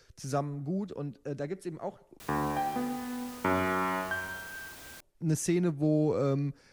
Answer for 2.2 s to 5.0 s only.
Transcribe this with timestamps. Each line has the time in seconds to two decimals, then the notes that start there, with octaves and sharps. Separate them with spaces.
2.29 D2
2.57 G5
2.76 B3
3.44 F#2
4.11 G6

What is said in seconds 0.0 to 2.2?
zusammen gut. Und äh, da gibt es eben auch